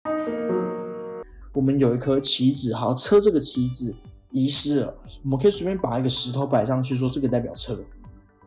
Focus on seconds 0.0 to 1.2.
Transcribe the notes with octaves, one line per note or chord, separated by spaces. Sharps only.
D#4
A#3
F#3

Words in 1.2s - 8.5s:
我们有一颗棋子，好，车这个棋子遗失了，我们可以随便把一个石头摆上去，说这个代表车。